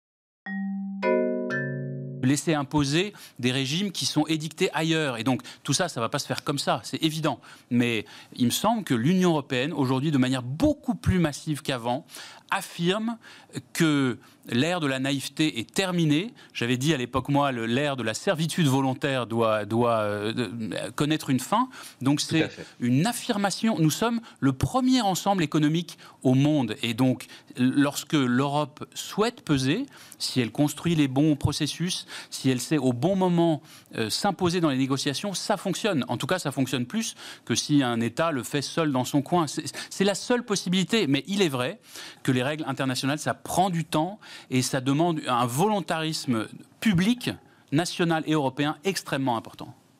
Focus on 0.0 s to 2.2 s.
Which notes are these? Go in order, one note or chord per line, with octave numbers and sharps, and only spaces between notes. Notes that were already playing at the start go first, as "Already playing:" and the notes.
G3
B3 F#4 A4 C5 D#5 B5
C#3 G6 A6